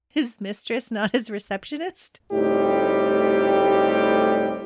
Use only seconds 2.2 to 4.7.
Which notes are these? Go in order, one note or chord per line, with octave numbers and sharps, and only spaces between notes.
D2 A2 G3 C4 D#4 G4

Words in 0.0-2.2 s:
His mistress, not his receptionist?